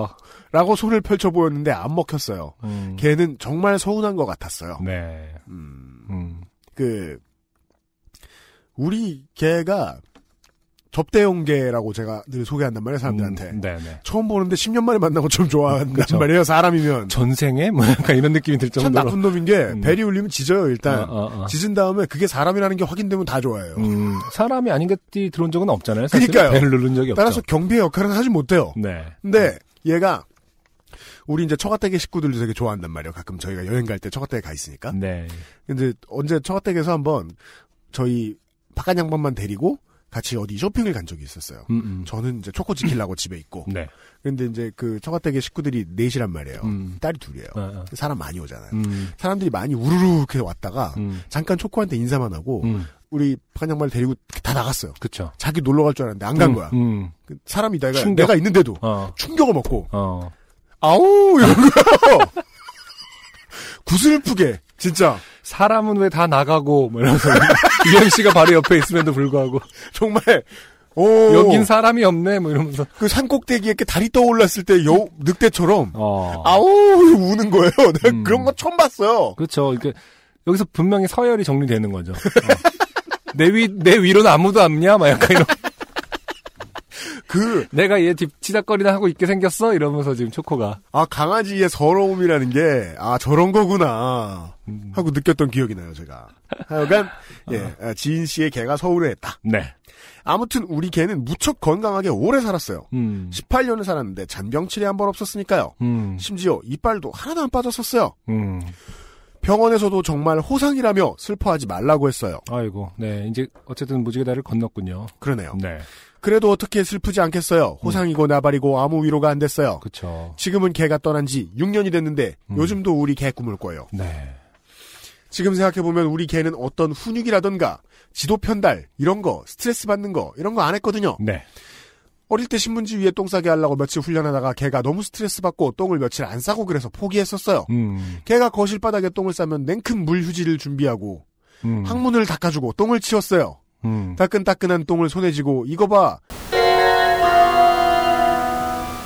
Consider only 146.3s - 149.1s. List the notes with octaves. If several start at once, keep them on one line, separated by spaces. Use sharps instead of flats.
F#4 A4 A#4 C5 C#5 F5 C7
A#5 G#6 A#6
B3 F4 G4 C6 C#6 D#6 F6
B3 E4
D6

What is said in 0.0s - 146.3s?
없어. 라고 손을 펼쳐 보였는데 안 먹혔어요. 음. 걔는 정말 서운한 것 같았어요. 네. 음, 음. 그 우리 개가 접대용 개라고 제가 늘 소개한단 말이에요 사람들한테. 음, 네네. 처음 보는데 10년 만에 만난 것처럼 좋아한단 그쵸. 말이에요 사람이면. 전생에? 뭐 약간 이런 느낌이 들참 정도로. 나쁜 놈인 게 음. 배리 울리면 짖어요 일단. 어, 어, 어. 짖은 다음에 그게 사람이라는 게 확인되면 다 좋아해요. 음, 사람이 아닌 것들이 들어온 적은 없잖아요. 그러니까요. 배를 누른 적이 없죠. 따라서 경비의 역할은 하지 못해요. 네. 근데 얘가 우리 이제 처가댁의 식구들도 되게 좋아한단 말이에요. 가끔 저희가 여행 갈때 처가댁에 가 있으니까. 네. 근데 언제 처가댁에서 한번 저희 바깥 양반만 데리고 같이 어디 쇼핑을 간 적이 있었어요. 음, 음. 저는 이제 초코 지키려고 집에 있고. 네. 근데 이제 그 처가댁의 식구들이 넷이란 말이에요. 음. 딸이 둘이에요. 어, 어. 사람 많이 오잖아요. 음. 사람들이 많이 우르르 이렇게 왔다가 음. 잠깐 초코한테 인사만 하고 음. 우리 바깥 양반을 데리고 다 나갔어요. 그쵸. 자기 놀러 갈줄 알았는데 안간 음, 거야. 사람이 내가 충격. 내가 있는데도 어. 충격을 먹고 어. 아우 이런 거요. 구슬프게 진짜 사람은 왜다 나가고, 뭐 이러면서. 이현 씨가 바로 옆에 있음에도 불구하고. 정말 오 여긴 사람이 없네, 뭐 이러면서. 그 산꼭대기에 이렇게 다리 떠올랐을 때 여, 늑대처럼 어. 아우 우는 거예요. 내가 음. 그런 거 처음 봤어요. 그렇죠. 이게 여기서 분명히 서열이 정리되는 거죠. 어. 내 위, 내 위로는 아무도 없냐? 막 약간 이런. 그 내가 얘 뒷, 치닥거리나 하고 있게 생겼어? 이러면서 지금 초코가. 아, 강아지의 서러움이라는 게, 아, 저런 거구나. 음. 하고 느꼈던 기억이 나요, 제가. 하여간, 예, 아, 지인 씨의 개가 서울에 했다. 네. 아무튼 우리 개는 무척 건강하게 오래 살았어요. 음. 18년을 살았는데 잔병치레 한번 없었으니까요. 음. 심지어 이빨도 하나도 안 빠졌었어요. 음. 병원에서도 정말 호상이라며 슬퍼하지 말라고 했어요. 아이고. 네. 이제 어쨌든 무지개 다리를 건넜군요. 그러네요. 네. 그래도 어떻게 슬프지 않겠어요. 호상이고 나발이고 아무 위로가 안 됐어요. 그쵸. 지금은 개가 떠난 지 6년이 됐는데 음. 요즘도 우리 개 꿈을 꿔요. 네. 지금 생각해보면 우리 개는 어떤 훈육이라던가 지도 편달 이런 거 스트레스 받는 거 이런 거안 했거든요. 네. 어릴 때 신문지 위에 똥 싸게 하려고 며칠 훈련하다가 걔가 너무 스트레스 받고 똥을 며칠 안 싸고 그래서 포기했었어요. 음. 걔가 거실 바닥에 똥을 싸면 냉큼 물 휴지를 준비하고 음. 항문을 닦아주고 똥을 치웠어요. 음. 따끈따끈한 똥을 손에 쥐고 이거 봐